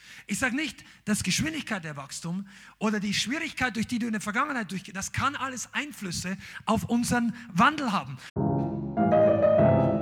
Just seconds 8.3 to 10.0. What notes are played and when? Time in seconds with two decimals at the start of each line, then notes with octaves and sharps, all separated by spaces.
8.36 C#2 C#3 E3
8.97 A2 E3 G3 F5
9.12 D#5
9.27 D5
9.42 D#5
9.58 C#2 C3 E3 A3 C#4 E5